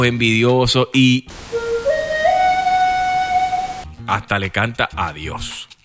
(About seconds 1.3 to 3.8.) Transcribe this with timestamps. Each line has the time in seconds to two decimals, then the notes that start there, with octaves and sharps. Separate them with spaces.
1.52 A#4
1.85 C#5
1.90 D#5
2.09 D#5
2.28 F#5
2.64 F#5